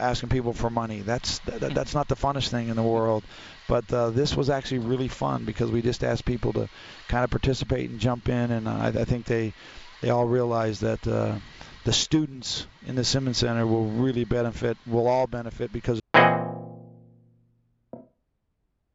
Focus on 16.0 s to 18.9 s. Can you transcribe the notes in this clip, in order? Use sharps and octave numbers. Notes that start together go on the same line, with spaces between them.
A#2 E3 C4 G#4 D#5 F#5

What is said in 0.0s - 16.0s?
asking people for money. That's that, that's not the funnest thing in the world. But uh, this was actually really fun because we just asked people to kind of participate and jump in, and I, I think they they all realized that uh, the students in the Simmons Center will really benefit, will all benefit because